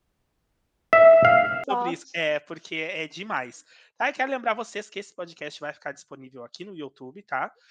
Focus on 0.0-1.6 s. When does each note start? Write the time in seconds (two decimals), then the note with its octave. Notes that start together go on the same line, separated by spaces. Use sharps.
0.93 E5
1.25 F5